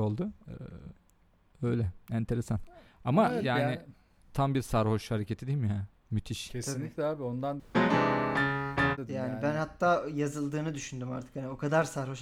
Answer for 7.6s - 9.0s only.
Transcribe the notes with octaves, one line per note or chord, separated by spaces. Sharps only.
B2 F3 F#3 G#3
C3 E3 G#3 D4 D#4
C#3 A6
E1 C#3 A6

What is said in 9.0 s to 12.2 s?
dedim Yani, yani. ben hatta yazıldığını düşündüm artık. Hani o kadar sarhoş